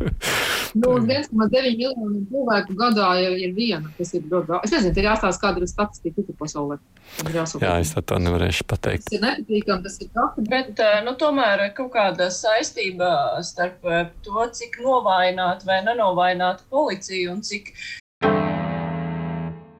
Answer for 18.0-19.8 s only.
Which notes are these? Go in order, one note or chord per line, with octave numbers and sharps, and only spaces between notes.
E2 G2 D3 A3 C4